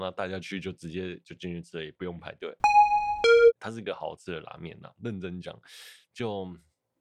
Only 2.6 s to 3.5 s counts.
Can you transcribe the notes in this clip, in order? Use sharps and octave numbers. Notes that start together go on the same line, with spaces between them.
G#5
A#4